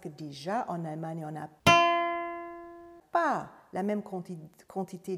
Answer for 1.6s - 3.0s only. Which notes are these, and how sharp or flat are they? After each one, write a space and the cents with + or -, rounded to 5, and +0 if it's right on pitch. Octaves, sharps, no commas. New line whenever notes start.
F4 -35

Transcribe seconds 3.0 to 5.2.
pas la même quantité